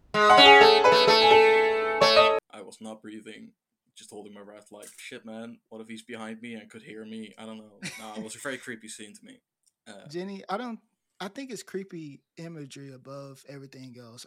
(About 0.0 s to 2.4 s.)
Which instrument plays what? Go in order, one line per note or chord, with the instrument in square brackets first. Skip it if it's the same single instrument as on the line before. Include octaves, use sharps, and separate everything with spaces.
[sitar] G#3
[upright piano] F#5
[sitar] C#4
[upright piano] G#4 G#5
[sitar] A3 [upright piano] A4 A5
[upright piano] B4 B5
[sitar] A3
[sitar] A3 [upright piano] A4 A5
[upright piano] G#5
A4 A5
[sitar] A3 [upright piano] C#5 C#6
[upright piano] D#5 D#6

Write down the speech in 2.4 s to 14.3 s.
I was not breathing, just holding my breath. Like shit, man. What if he's behind me and could hear me? I don't know. No, it was a very creepy scene to me. Uh, Ginny, I don't. I think it's creepy imagery above everything else.